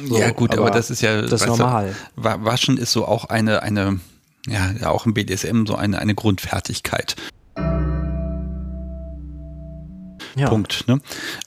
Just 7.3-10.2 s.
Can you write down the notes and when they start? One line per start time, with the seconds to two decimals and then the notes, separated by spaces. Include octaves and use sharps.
7.56 C2 D#3 F#3 D4 E5